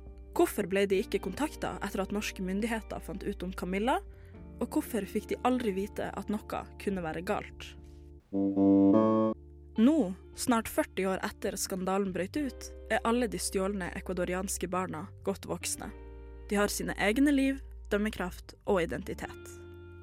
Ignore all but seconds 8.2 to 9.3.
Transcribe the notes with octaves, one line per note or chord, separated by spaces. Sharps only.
G2
G2
A2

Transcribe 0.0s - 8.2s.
Hvorfor ble de ikke kontakta etter at norske myndigheter fant ut om Camilla, og hvorfor fikk de aldri vite at noe kunne være galt?